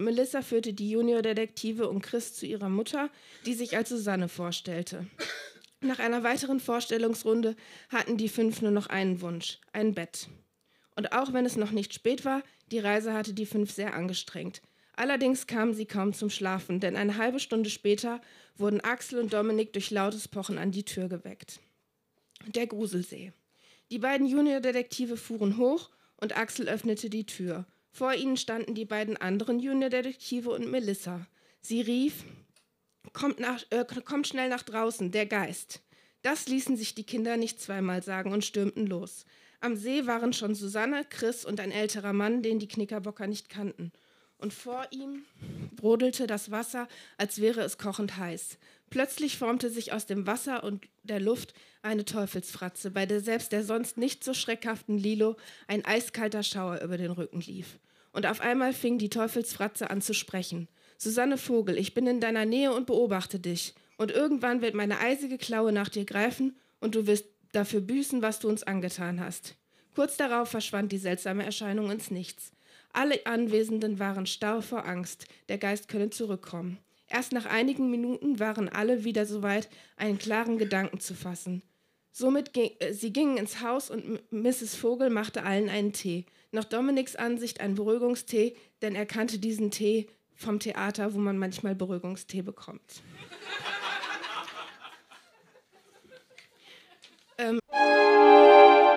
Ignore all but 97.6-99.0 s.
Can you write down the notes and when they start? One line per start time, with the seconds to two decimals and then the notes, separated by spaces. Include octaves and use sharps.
97.74 D4 F4 G#4 G#5
98.20 G5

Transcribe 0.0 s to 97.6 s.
Melissa führte die Juniordetektive und Chris zu ihrer Mutter, die sich als Susanne vorstellte. Nach einer weiteren Vorstellungsrunde hatten die fünf nur noch einen Wunsch, ein Bett. Und auch wenn es noch nicht spät war, die Reise hatte die fünf sehr angestrengt. Allerdings kamen sie kaum zum Schlafen, denn eine halbe Stunde später wurden Axel und Dominik durch lautes Pochen an die Tür geweckt. Der Gruselsee. Die beiden Juniordetektive fuhren hoch und Axel öffnete die Tür. Vor ihnen standen die beiden anderen Juniordetektive und Melissa. Sie rief, kommt, nach, äh, kommt schnell nach draußen, der Geist. Das ließen sich die Kinder nicht zweimal sagen und stürmten los. Am See waren schon Susanne, Chris und ein älterer Mann, den die Knickerbocker nicht kannten und vor ihm brodelte das Wasser, als wäre es kochend heiß. Plötzlich formte sich aus dem Wasser und der Luft eine Teufelsfratze, bei der selbst der sonst nicht so schreckhaften Lilo ein eiskalter Schauer über den Rücken lief. Und auf einmal fing die Teufelsfratze an zu sprechen. Susanne Vogel, ich bin in deiner Nähe und beobachte dich. Und irgendwann wird meine eisige Klaue nach dir greifen und du wirst dafür büßen, was du uns angetan hast. Kurz darauf verschwand die seltsame Erscheinung ins Nichts. Alle Anwesenden waren starr vor Angst, der Geist könne zurückkommen. Erst nach einigen Minuten waren alle wieder soweit, einen klaren Gedanken zu fassen. Somit ging, äh, sie gingen ins Haus und Mrs. Vogel machte allen einen Tee. Nach Dominiks Ansicht ein Beruhigungstee, denn er kannte diesen Tee vom Theater, wo man manchmal Beruhigungstee bekommt. Ähm,